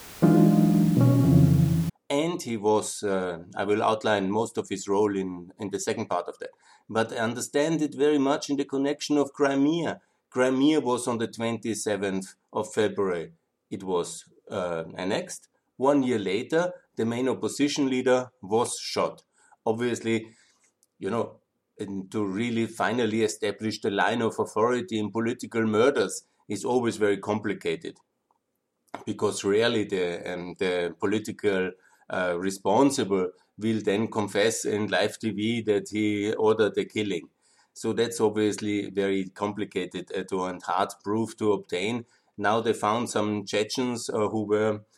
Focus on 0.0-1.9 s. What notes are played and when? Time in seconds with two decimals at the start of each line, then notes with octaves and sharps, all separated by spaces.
0.22 E3 F#3 G#3 D4 D#4 F4
0.97 B2 C#4
1.23 F2 C#3 E3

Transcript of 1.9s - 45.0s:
and he was, uh, I will outline most of his role in, in the second part of that, but I understand it very much in the connection of Crimea. Crimea was on the 27th of February. It was uh, annexed. One year later, the main opposition leader was shot. Obviously, you know, to really finally establish the line of authority in political murders is always very complicated because rarely the, um, the political uh, responsible will then confess in live TV that he ordered the killing. So that's obviously very complicated uh, and hard proof to obtain. Now they found some Chechens uh, who were